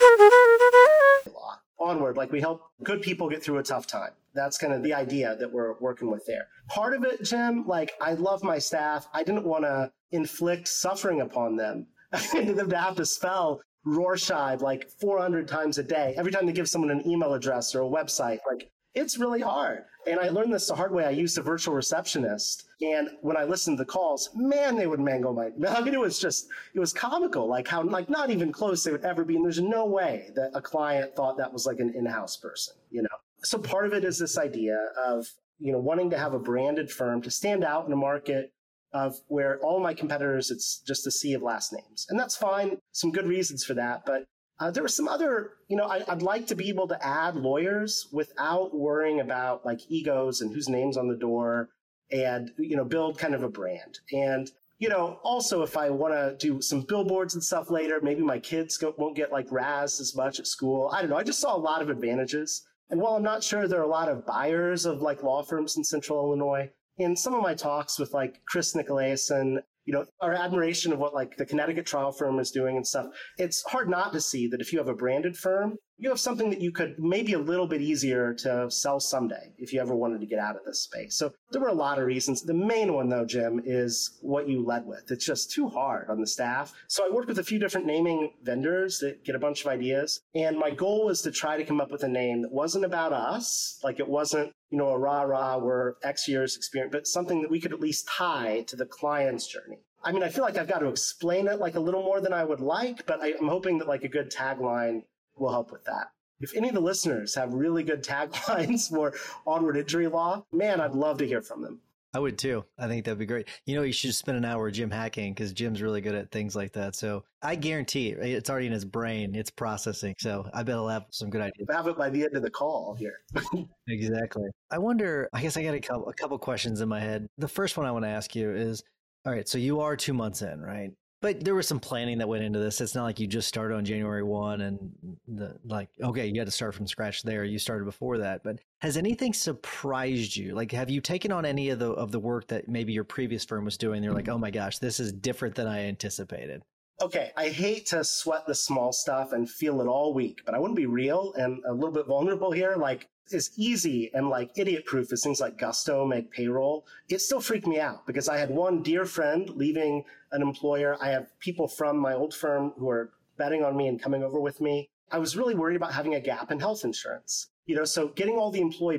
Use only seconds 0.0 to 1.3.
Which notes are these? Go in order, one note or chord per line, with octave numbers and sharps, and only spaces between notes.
B4
A#4
G#4
B4
A#4
B4
B4
D#5
C#5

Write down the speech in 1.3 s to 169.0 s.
Law. Onward, like we help good people get through a tough time. That's kind of the idea that we're working with there. Part of it, Jim, like I love my staff. I didn't want to inflict suffering upon them. I needed them to have to spell Rohrscheib like 400 times a day. Every time they give someone an email address or a website, like it's really hard. And I learned this the hard way. I used a virtual receptionist. And when I listened to the calls, man, they would mangle my, I mean, it was just, it was comical, like how, like not even close they would ever be. And there's no way that a client thought that was like an in-house person, you know? So part of it is this idea of, you know, wanting to have a branded firm to stand out in a market of where all my competitors, it's just a sea of last names. And that's fine. Some good reasons for that. But uh, there were some other, you know, I, would like to be able to add lawyers without worrying about like egos and whose name's on the door and, you know, build kind of a brand. And, you know, also if I want to do some billboards and stuff later, maybe my kids go, won't get like razzed as much at school. I don't know. I just saw a lot of advantages. And while I'm not sure there are a lot of buyers of like law firms in central Illinois, in some of my talks with like Chris Nicolason you know, our admiration of what like the Connecticut trial firm is doing and stuff. It's hard not to see that if you have a branded firm, you have something that you could maybe a little bit easier to sell someday if you ever wanted to get out of this space. So there were a lot of reasons. The main one though, Jim, is what you led with. It's just too hard on the staff. So I worked with a few different naming vendors that get a bunch of ideas. And my goal was to try to come up with a name that wasn't about us. Like it wasn't, you know, a rah rah, we're X years experience, but something that we could at least tie to the client's journey. I mean, I feel like I've got to explain it like a little more than I would like, but I, I'm hoping that like a good tagline will help with that. If any of the listeners have really good taglines for onward injury law, man, I'd love to hear from them. I would too. I think that'd be great. You know, you should spend an hour Jim hacking because Jim's really good at things like that. So I guarantee it's already in his brain. It's processing. So I bet he'll have some good ideas. Have it by the end of the call here. exactly. I wonder. I guess I got a couple, a couple questions in my head. The first one I want to ask you is, all right. So you are two months in, right? But there was some planning that went into this. It's not like you just started on January 1 and the, like, okay, you had to start from scratch there. You started before that. But has anything surprised you? Like, have you taken on any of the, of the work that maybe your previous firm was doing? They're like, mm-hmm. oh my gosh, this is different than I anticipated. Okay, I hate to sweat the small stuff and feel it all week, but I want to be real and a little bit vulnerable here. Like, as easy and like idiot proof as things like Gusto make payroll, it still freaked me out because I had one dear friend leaving an employer. I have people from my old firm who are betting on me and coming over with me. I was really worried about having a gap in health insurance. You know, so getting all the employee